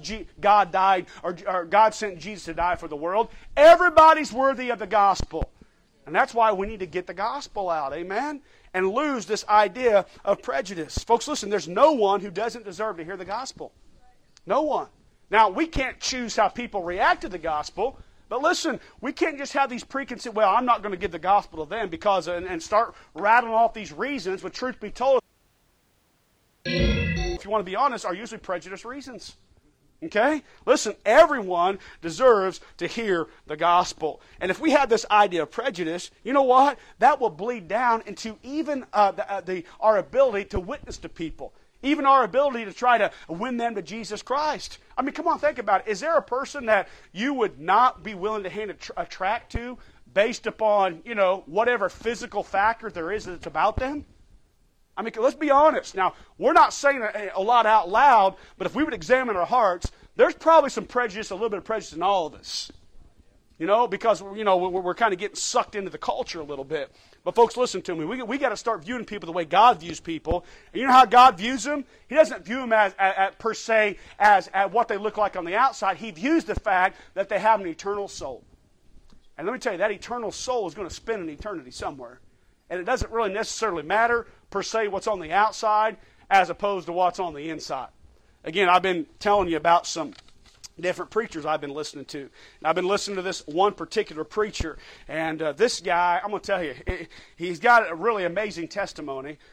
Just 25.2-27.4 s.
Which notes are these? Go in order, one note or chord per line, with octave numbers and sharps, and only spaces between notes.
E3 A#3 B3 F4 C5 C#5
A#1 F2 C#3 G#3 A#4
E3
F#1 F4 F#5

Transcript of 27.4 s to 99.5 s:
if you want to be honest, are usually prejudiced reasons. Okay? Listen, everyone deserves to hear the gospel. And if we have this idea of prejudice, you know what? That will bleed down into even uh, the, uh, the, our ability to witness to people. Even our ability to try to win them to Jesus Christ. I mean, come on, think about it. Is there a person that you would not be willing to hand a, tr- a tract to based upon, you know, whatever physical factor there is that's about them? I mean, let's be honest. Now, we're not saying a, a lot out loud, but if we would examine our hearts, there's probably some prejudice, a little bit of prejudice in all of us. You know, because, you know, we're, we're kind of getting sucked into the culture a little bit. But folks, listen to me. We, we got to start viewing people the way God views people. And you know how God views them? He doesn't view them as, as, as per se as, as what they look like on the outside. He views the fact that they have an eternal soul. And let me tell you, that eternal soul is going to spend an eternity somewhere. And it doesn't really necessarily matter, per se, what's on the outside as opposed to what's on the inside. Again, I've been telling you about some different preachers I've been listening to. And I've been listening to this one particular preacher, and uh, this guy, I'm going to tell you, he's got a really amazing testimony.